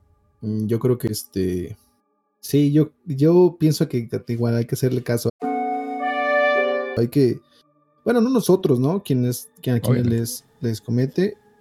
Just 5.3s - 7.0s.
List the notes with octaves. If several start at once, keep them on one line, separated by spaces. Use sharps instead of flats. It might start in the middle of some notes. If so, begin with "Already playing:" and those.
B3 C#4 A4 F#5
D5
G4 G#4 C5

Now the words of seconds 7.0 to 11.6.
Hay que. Bueno, no nosotros, ¿no? Quienes, a quienes les, les comete